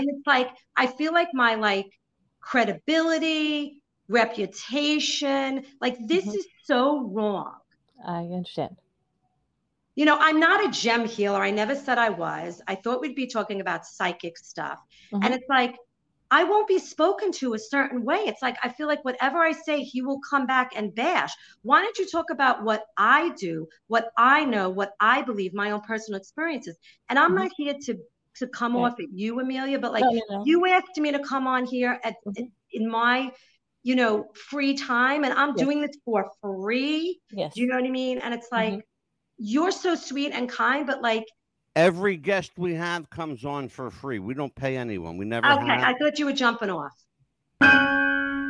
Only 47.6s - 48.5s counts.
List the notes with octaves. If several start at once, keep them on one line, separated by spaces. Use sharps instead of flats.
C#4 F#6 G6 D#7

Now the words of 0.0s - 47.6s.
And it's like I feel like my like credibility, reputation, like this Mhm. is so wrong. I understand. You know, I'm not a gem healer. I never said I was. I thought we'd be talking about psychic stuff. Mhm. And it's like, I won't be spoken to a certain way. It's like, I feel like whatever I say, he will come back and bash. Why don't you talk about what I do, what I know, what I believe, my own personal experiences? And I'm Mhm. not here to to come off at you, Amelia, but like no, no, no. you asked me to come on here at Mhm. in my, you know, free time, and I'm Yes. doing this for free. yes. Do you know what I mean? And it's like, Mhm. you're so sweet and kind, but like, Every guest we have comes on for free. We don't pay anyone. We never okay, have. I thought you were jumping off.